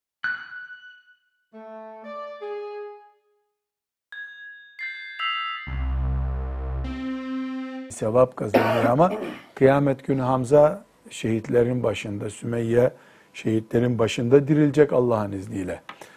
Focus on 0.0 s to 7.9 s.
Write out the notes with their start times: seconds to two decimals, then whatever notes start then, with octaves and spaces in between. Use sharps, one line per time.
0.24 F#6
1.53 A3
2.04 D5
2.41 G#4
4.12 G#6
4.79 G6 A6 C7
5.19 D#6 E6 G6 B6 C7 F7
5.67 C2
6.84 C4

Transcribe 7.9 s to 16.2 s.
sevap kazanıyor ama kıyamet günü Hamza şehitlerin başında, Sümeyye şehitlerin başında dirilecek Allah'ın izniyle.